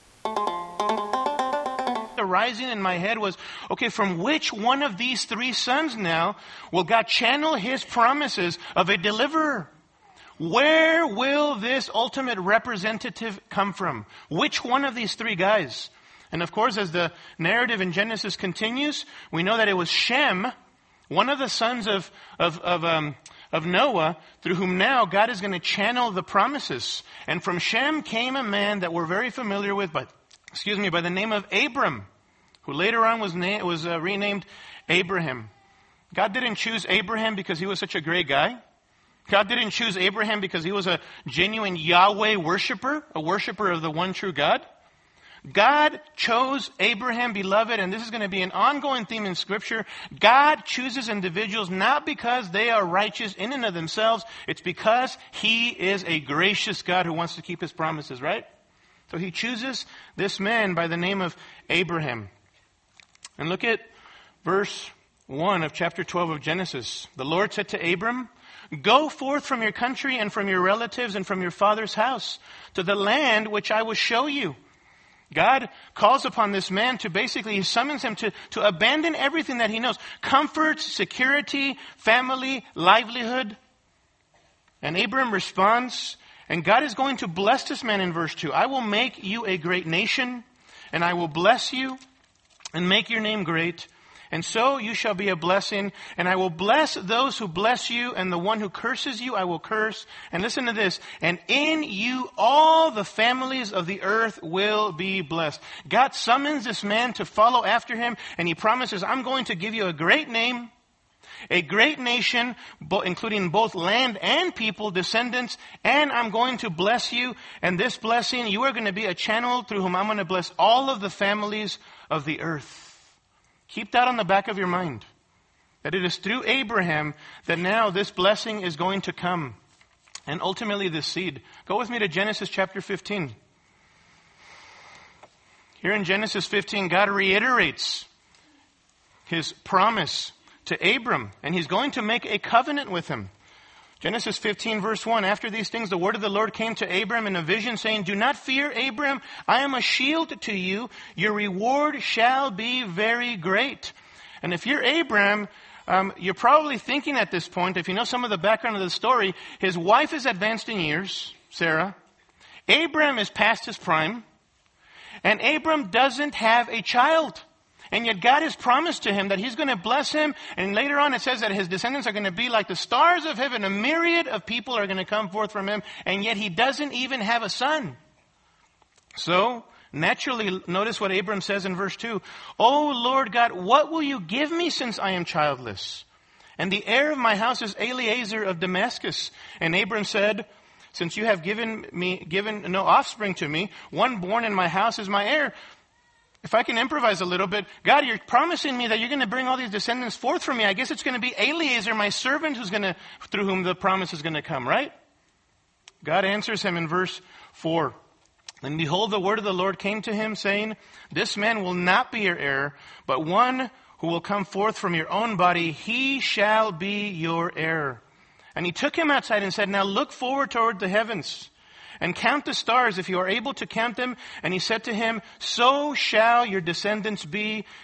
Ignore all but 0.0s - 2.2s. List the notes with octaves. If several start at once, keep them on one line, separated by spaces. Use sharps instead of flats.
A3
G#3
F3
G#3
A3
G#3
C4
D4
C4
D4
C4
C4
B3
A3